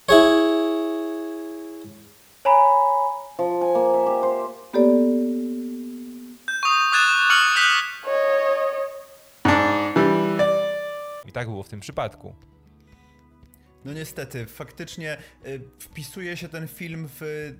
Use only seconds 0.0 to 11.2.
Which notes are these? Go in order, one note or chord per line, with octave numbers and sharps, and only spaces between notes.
E4 G#4 C#5
C#5 G#5 A#5 B5
F3
G#5
A#3
E5
G4
C5
A#3 B3 G4 A4 C#5 D5
G6
C#6 D#6
D6 D#6 F#6 G#6 A6 E7
C#6 F6 C#7 F#7
D#6 F#6 G6 B6
C#5 D#5
G#2 D4
E3 G3
D5